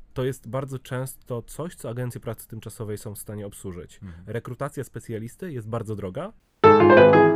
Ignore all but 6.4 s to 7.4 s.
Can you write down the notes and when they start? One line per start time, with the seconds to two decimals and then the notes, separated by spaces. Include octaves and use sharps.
6.64 G#2 A4
6.80 G#2 F4
6.90 C5
6.97 G#1 B4
7.13 E3 G#4